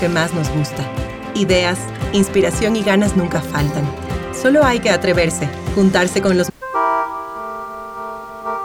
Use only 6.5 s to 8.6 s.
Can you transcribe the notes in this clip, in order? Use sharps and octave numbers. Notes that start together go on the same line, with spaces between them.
C5
E4 G4 A#4
E4
A3
A3
A3
A3
A#4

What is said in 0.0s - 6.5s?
que más nos gusta. Ideas, inspiración y ganas nunca faltan. Solo hay que atreverse, juntarse con los